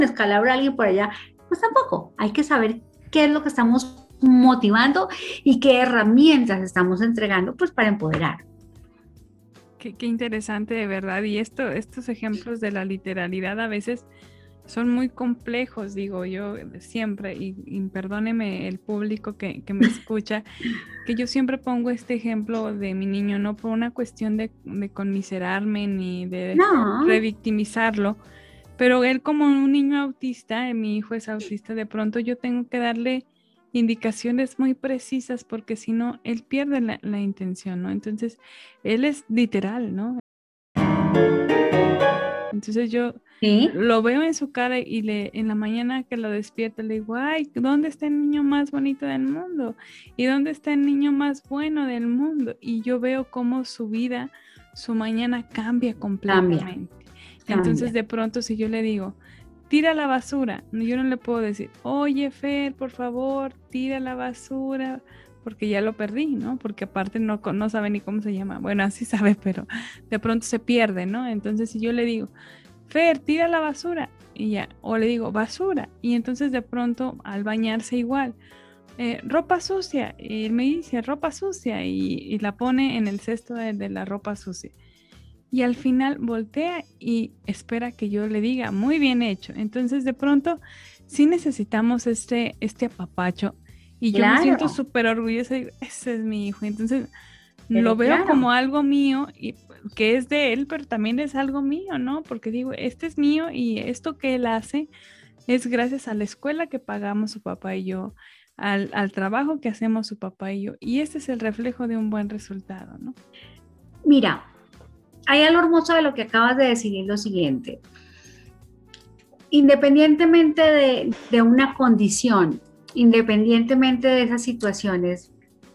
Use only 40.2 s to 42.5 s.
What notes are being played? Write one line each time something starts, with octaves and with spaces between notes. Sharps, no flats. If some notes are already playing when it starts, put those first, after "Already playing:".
E2 G2 C3 D#3 E3
D4 F4 A4 C#5
D#4 G4 G#4 A#4
F#2 D#3 D#4 F#4 C#5
B4 C#5 D5 G#5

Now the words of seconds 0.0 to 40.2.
escalabra a alguien por allá, pues tampoco. Hay que saber qué es lo que estamos motivando y qué herramientas estamos entregando pues para empoderar. Qué, interesante de verdad. Y esto, estos ejemplos de la literalidad a veces son muy complejos, digo yo siempre, y, perdóneme el público que, me escucha, que yo siempre pongo este ejemplo de mi niño, no por una cuestión de, conmiserarme ni de revictimizarlo, pero él como un niño autista, mi hijo es autista, de pronto yo tengo que darle indicaciones muy precisas porque si no, él pierde la, intención, ¿no? Entonces, él es literal, ¿no?